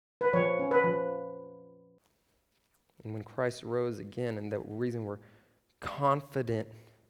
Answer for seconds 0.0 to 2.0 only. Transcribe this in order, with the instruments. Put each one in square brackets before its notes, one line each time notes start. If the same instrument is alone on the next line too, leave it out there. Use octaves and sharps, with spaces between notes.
[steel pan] B4
F3 C#5
C#4
B4
F3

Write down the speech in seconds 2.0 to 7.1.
And when Christ rose again, and the reason we're confident